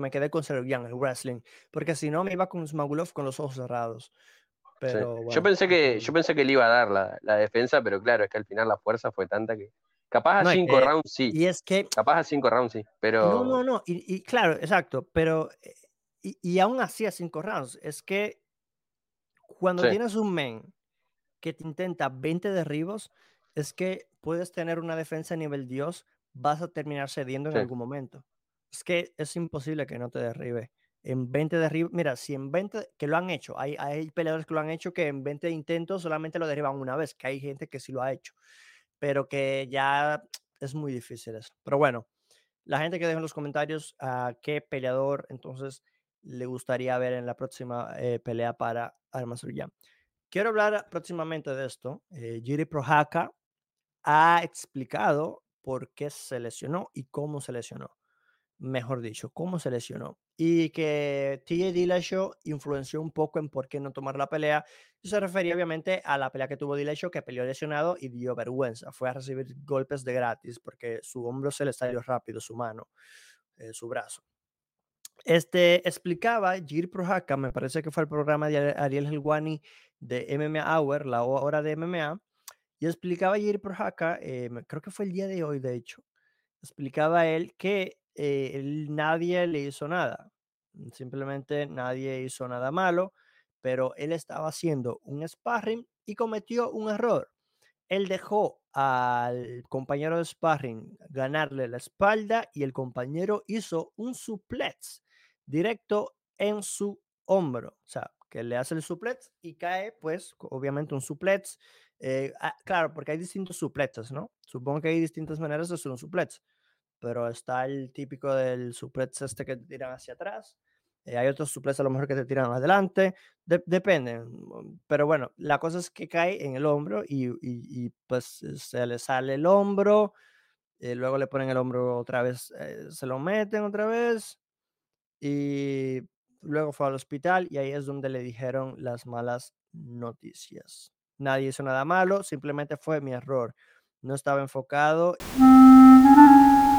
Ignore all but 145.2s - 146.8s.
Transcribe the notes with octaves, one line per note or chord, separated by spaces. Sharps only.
C4
C#4
D4
C#4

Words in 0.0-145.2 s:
me quedé con Serugian, el wrestling, porque si no me iba con Smagulov con los ojos cerrados. Pero, yo, pensé que, yo pensé que le iba a dar la, defensa, pero claro, es que al final la fuerza fue tanta que... Capaz a cinco rounds sí. Y es que... Capaz a cinco rounds sí, pero... No, no, no, y, claro, exacto, pero... Eh, y, y aún así a cinco rounds, es que cuando tienes un men que te intenta 20 derribos, es que puedes tener una defensa a nivel Dios, vas a terminar cediendo en algún momento. Es que es imposible que no te derribe. En 20 derribos, mira, si en 20, que lo han hecho, hay, hay peleadores que lo han hecho que en 20 intentos solamente lo derriban una vez, que hay gente que sí lo ha hecho, pero que ya es muy difícil eso. Pero bueno, la gente que deja en los comentarios a qué peleador entonces le gustaría ver en la próxima eh, pelea para Armasuryan. Quiero hablar próximamente de esto. Eh, Jiri Prohaka ha explicado por qué se lesionó y cómo se lesionó. Mejor dicho, cómo se lesionó. Y que TJ Dillashaw influenció un poco en por qué no tomar la pelea. Se refería obviamente a la pelea que tuvo Dillashaw, que peleó lesionado y dio vergüenza. Fue a recibir golpes de gratis porque su hombro se le salió rápido, su mano, eh, su brazo. Este explicaba Gir Prohaka, me parece que fue el programa de Ariel Helwani de MMA Hour, la hora de MMA, y explicaba Gir Prohaka, eh, creo que fue el día de hoy, de hecho, explicaba él que eh, nadie le hizo nada, simplemente nadie hizo nada malo, pero él estaba haciendo un sparring y cometió un error. Él dejó al compañero de sparring ganarle la espalda y el compañero hizo un suplex directo en su hombro. O sea, que le hace el suplex y cae, pues, obviamente un suplex. Eh, ah, claro, porque hay distintos suplexes, ¿no? Supongo que hay distintas maneras de hacer un suplex, pero está el típico del suplex este que tiran hacia atrás. Eh, hay otros suplex a lo mejor que te tiran adelante, depende. Pero bueno, la cosa es que cae en el hombro y, pues se le sale el hombro, eh, luego le ponen el hombro otra vez, se lo meten otra vez y luego fue al hospital y ahí es donde le dijeron las malas noticias. Nadie hizo nada malo, simplemente fue mi error. No estaba enfocado